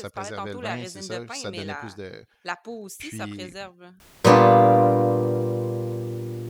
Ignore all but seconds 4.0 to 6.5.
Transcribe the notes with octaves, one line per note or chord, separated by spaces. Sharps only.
A#2 G3 B3 D4 F4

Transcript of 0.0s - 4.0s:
ça préservait tantôt le la vin, résine ça, de pain, ça mais la, plus de... la peau aussi, ça préserve.